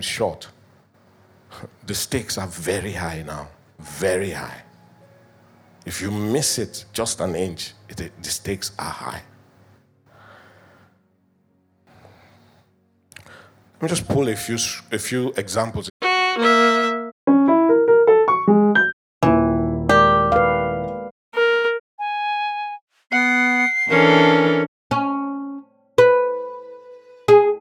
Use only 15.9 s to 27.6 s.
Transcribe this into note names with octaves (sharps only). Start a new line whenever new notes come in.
F#4
A#3 E5
C#4
E4
A#4
A#4
A4
C#6
G#3
G6
D#1 D#2 E3 E4
G#3 G4 A#4 D5
B4 F5
A#4
G#5
B3 F#5 C7
E3 C#4 D4 A4 A#4
C#4
B4
G#4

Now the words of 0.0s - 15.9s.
short, the stakes are very high now. Very high. If you miss it just an inch, it, the stakes are high. Let me just pull a few, a few examples